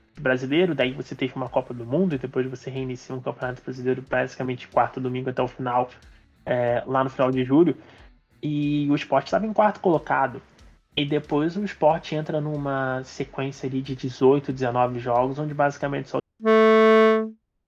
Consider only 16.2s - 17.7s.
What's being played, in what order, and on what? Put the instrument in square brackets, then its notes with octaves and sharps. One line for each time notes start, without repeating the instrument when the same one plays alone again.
[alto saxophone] A3